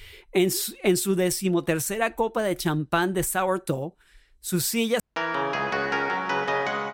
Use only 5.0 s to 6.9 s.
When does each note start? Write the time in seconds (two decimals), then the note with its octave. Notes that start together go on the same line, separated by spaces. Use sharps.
5.16 E3 A#4
5.34 C#3
5.53 C#2 G#4
5.72 C#2 F#4
5.92 C#4 A#4
6.10 F#3
6.29 C#3 B4
6.48 C#3 D#5
6.67 G#3 F#5